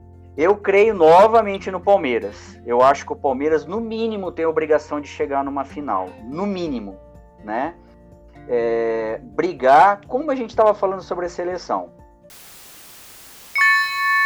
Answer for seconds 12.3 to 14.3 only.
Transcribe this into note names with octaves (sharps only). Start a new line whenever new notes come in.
C#6 A6 C#7